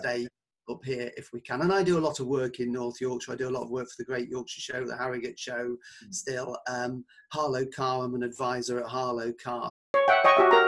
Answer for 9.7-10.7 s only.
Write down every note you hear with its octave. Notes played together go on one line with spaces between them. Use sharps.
C#5
E5 F#5 G5
C#5 D#5 G5 C#6
F#4 G4 E5
A#4 A#5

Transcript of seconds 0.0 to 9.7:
stay up here if we can. And I do a lot of work in North Yorkshire. I do a lot of work for the Great Yorkshire Show, the Harrogate Show, mm. still. Um, Harlow Carr, I'm an advisor at Harlow Carr.